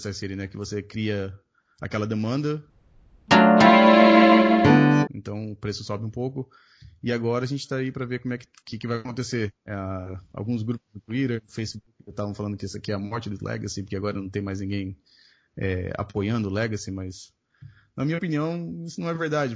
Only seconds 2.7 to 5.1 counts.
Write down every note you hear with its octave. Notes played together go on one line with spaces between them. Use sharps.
F#3 A3 D4 F4
G3 E4 F4 C#5
D3 B3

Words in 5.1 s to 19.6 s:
então o preço sobe um pouco. E agora a gente está aí para ver como é que, que, que vai acontecer. É, alguns grupos do Twitter, Facebook estavam falando que isso aqui é a morte do Legacy, porque agora não tem mais ninguém é, apoiando o Legacy, mas na minha opinião isso não é verdade,